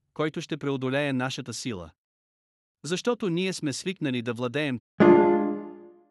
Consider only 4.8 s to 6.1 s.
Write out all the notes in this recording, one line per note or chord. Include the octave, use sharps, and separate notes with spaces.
G#3 D4 F4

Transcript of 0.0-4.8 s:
който ще преодолее нашата сила. Защото ние сме свикнали да владеем